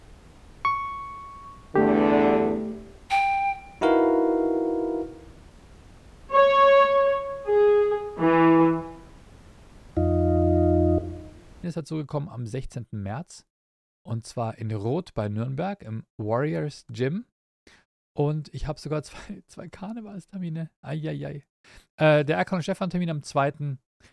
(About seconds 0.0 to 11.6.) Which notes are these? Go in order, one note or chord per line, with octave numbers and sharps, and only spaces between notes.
C#6
E2 G2 D3 A3 G4
G5
D#4 E4 F#4 A#4 B4 F5
C#5
G#4
E3
F2 D#4 F4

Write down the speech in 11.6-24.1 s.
ist dazu gekommen am 16. März. Und zwar in Rot bei Nürnberg im Warriors Gym. Und ich habe sogar zwei, zwei Karnevalstermine. Eieiei. Äh, der Erkan Stefan-Termin am 2.